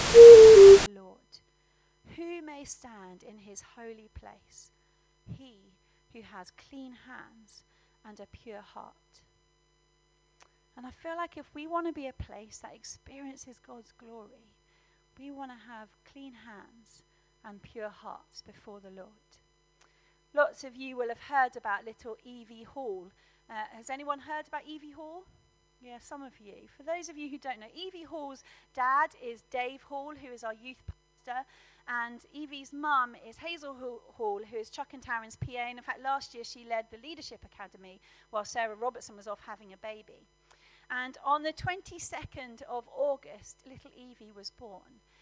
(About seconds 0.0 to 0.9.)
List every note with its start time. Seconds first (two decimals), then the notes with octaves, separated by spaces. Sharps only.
0.14 A#4
0.34 A4
0.55 G4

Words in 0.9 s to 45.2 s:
Lord? Who may stand in his holy place? He who has clean hands and a pure heart. And I feel like if we want to be a place that experiences God's glory, we want to have clean hands and pure hearts before the Lord. Lots of you will have heard about little Evie Hall. Uh, has anyone heard about Evie Hall? Yeah, some of you. For those of you who don't know, Evie Hall's dad is Dave Hall, who is our youth pastor. And Evie's mum is Hazel Hall, who is Chuck and Taryn's PA. And in fact, last year she led the Leadership Academy while Sarah Robertson was off having a baby. And on the 22nd of August, little Evie was born.